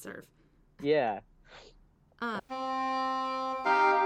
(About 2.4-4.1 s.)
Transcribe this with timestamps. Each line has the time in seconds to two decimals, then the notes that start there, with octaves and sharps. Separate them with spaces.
2.50 C4
3.65 D#4 G4 F5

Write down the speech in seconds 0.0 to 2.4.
surf. yeah. Um,